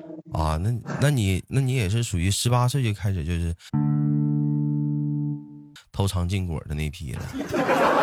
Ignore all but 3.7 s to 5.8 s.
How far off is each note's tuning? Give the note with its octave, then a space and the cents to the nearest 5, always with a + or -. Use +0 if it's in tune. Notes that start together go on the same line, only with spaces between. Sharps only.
D3 +0 A3 +0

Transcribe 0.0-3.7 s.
啊，那那你那你也是属于十八岁就开始就是